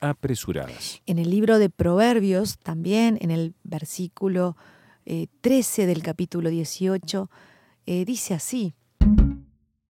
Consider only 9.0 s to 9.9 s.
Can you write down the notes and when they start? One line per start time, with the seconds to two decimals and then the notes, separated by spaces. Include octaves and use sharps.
9.01 G#3
9.18 C#4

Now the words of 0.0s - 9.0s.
apresuradas. En el libro de Proverbios, también en el versículo 13 eh, del capítulo 18, eh, dice así,